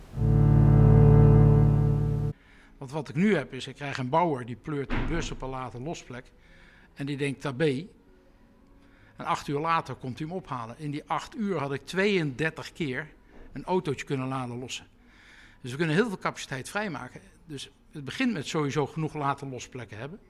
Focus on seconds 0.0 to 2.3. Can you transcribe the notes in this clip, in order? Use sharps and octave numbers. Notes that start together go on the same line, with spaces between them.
A1 D3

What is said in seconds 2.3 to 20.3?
Want wat ik nu heb is, ik krijg een bouwer die pleurt een bus op een late losplek. En die denkt tabé. En acht uur later komt hij hem ophalen. In die acht uur had ik 32 keer een autootje kunnen laden lossen. Dus we kunnen heel veel capaciteit vrijmaken. Dus het begint met sowieso genoeg late losplekken hebben.